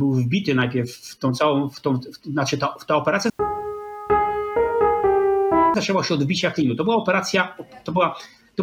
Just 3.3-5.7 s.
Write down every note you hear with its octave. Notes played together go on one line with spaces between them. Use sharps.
G#4
G#4
A#4
G#4
G4
E4